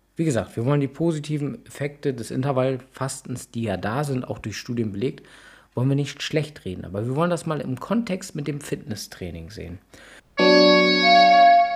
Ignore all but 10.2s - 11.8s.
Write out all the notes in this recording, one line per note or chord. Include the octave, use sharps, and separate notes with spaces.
F#3 B3 D4 C#5
F5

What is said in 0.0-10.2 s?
Wie gesagt, wir wollen die positiven Effekte des Intervallfastens, die ja da sind, auch durch Studien belegt, wollen wir nicht schlecht reden. Aber wir wollen das mal im Kontext mit dem Fitnesstraining sehen.